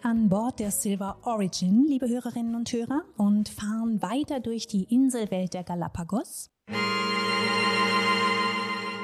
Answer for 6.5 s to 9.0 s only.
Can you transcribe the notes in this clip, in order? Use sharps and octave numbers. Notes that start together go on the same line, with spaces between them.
A2 G3 G#4 A#4 C6 F6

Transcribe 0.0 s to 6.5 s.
an Bord der Silver Origin, liebe Hörerinnen und Hörer, und fahren weiter durch die Inselwelt der Galapagos.